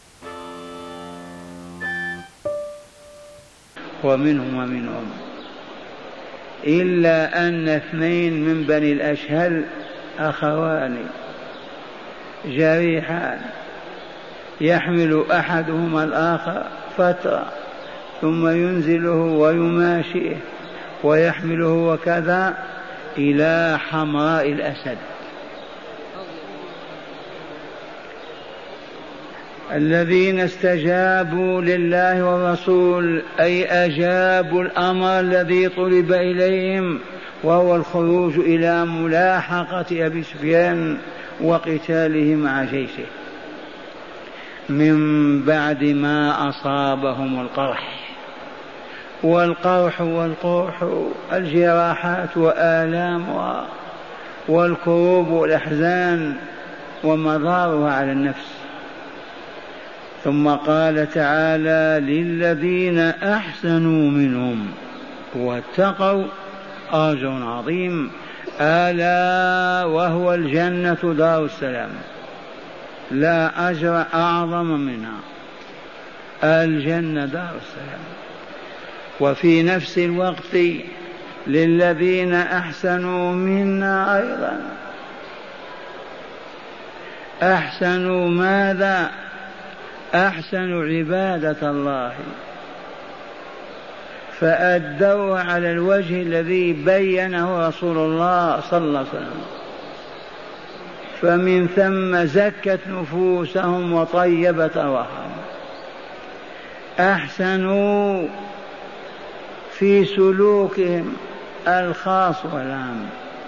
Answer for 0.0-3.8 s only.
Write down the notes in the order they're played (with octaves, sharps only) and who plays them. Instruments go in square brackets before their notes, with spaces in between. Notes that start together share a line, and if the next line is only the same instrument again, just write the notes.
[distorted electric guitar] F2 [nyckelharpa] A4 D5
[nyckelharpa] G5 [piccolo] A6
[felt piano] D5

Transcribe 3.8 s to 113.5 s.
ومنهم ومنهم. إلا أن اثنين من بني الأشهل أخوان جريحان يحمل أحدهما الآخر فترة ثم ينزله ويماشيه ويحمله وكذا إلى حمراء الأسد. الذين استجابوا لله والرسول أي أجابوا الأمر الذي طلب إليهم وهو الخروج إلى ملاحقة أبي سفيان وقتاله مع جيشه. من بعد ما أصابهم القرح. والقرح والقرح الجراحات وآلام والكروب والأحزان ومضارها على النفس. ثم قال تعالى للذين أحسنوا منهم واتقوا أجر عظيم. ألا وهو الجنة دار السلام. لا أجر أعظم منها. الجنة دار السلام. وفي نفس الوقت للذين أحسنوا منا أيضا. أحسنوا ماذا؟ احسنوا عبادة الله. فادوها على الوجه الذي بينه رسول الله صلى الله عليه وسلم. فمن ثم زكت نفوسهم وطيبت أرواحهم. أحسنوا في سلوكهم الخاص والعام.